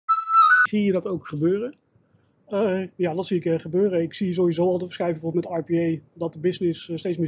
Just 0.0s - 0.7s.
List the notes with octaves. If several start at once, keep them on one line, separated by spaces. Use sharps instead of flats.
E6
E6
D#6
F#6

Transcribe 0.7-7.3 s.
Zie je dat ook gebeuren? Uh, ja, dat zie ik uh, gebeuren. Ik zie sowieso al de verschuiving bijvoorbeeld met RPA dat de business uh, steeds meer